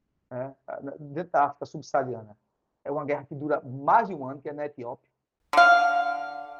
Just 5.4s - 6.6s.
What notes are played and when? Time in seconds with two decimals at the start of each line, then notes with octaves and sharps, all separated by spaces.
5.53 D3 F5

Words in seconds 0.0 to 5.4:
né, dentro da África subsaariana. É uma guerra que dura mais de um ano, que é na Etiópia,